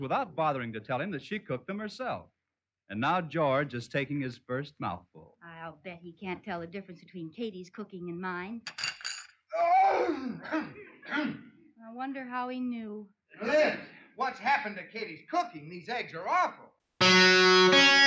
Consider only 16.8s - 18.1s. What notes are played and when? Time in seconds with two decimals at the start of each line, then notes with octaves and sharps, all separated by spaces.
17.01 F#3
17.73 C#4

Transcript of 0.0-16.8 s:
without bothering to tell him that she cooked them herself. And now George is taking his first mouthful. I'll bet he can't tell the difference between Katie's cooking and mine. I wonder how he knew. Liz, what's happened to Katie's cooking? These eggs are awful.